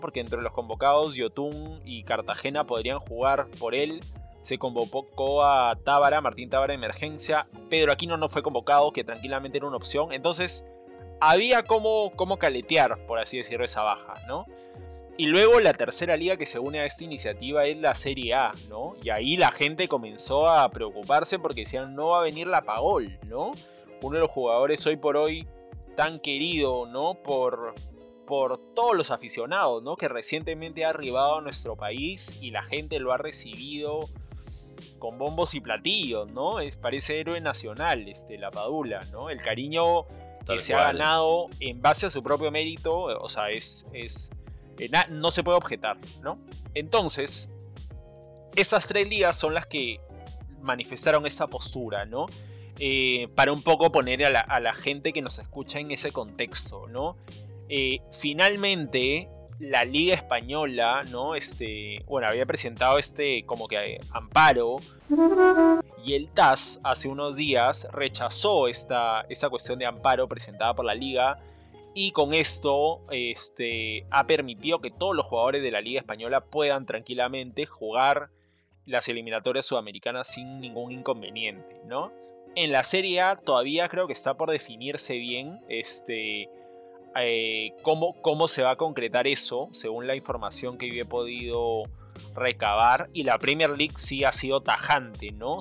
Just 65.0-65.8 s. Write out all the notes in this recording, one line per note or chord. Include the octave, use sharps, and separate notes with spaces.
D4
E4
G4
F#4
E4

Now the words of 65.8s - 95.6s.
y el TAS hace unos días rechazó esta, esta cuestión de amparo presentada por la Liga y con esto este, ha permitido que todos los jugadores de la Liga Española puedan tranquilamente jugar las eliminatorias sudamericanas sin ningún inconveniente, ¿no? En la Serie A todavía creo que está por definirse bien este, eh, cómo, cómo se va a concretar eso, según la información que yo he podido recabar. Y la Premier League sí ha sido tajante, ¿no?